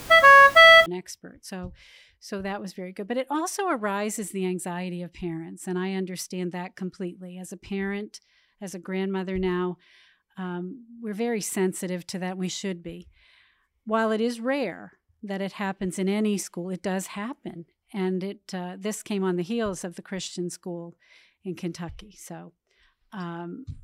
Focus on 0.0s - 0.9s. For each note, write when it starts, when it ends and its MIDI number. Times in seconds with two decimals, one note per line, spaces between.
0.10 0.18 76
0.23 0.46 73
0.56 0.80 76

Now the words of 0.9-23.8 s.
an expert. So, so that was very good. But it also arises the anxiety of parents. And I understand that completely. As a parent, as a grandmother now, um, we're very sensitive to that. We should be. While it is rare that it happens in any school, it does happen. And it uh, this came on the heels of the Christian school in Kentucky. So, um,